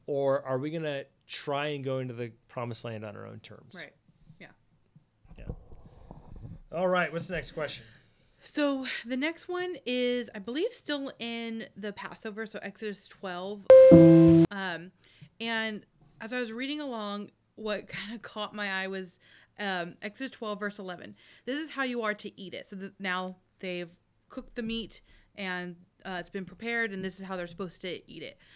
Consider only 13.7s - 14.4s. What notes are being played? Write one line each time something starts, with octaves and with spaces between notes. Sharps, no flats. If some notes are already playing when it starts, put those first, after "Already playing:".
Already playing: C5
E3